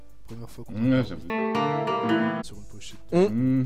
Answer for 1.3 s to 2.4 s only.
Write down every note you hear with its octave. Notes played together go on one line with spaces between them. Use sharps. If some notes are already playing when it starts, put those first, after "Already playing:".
Already playing: A3
G4
D3 A#3
E4
G3 A#3
A2
E3
A2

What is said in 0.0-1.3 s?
Première fois qu'on j'avoue.